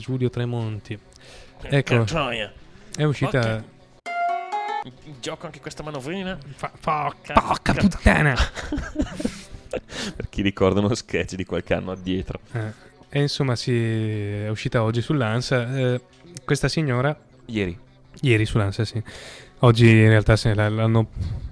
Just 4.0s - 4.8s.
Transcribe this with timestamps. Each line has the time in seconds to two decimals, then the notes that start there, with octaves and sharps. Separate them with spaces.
4.06 F5
4.29 F#4
4.52 G#4
4.68 A4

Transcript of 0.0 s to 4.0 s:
Giulio Tremonti. Ecco, è uscita.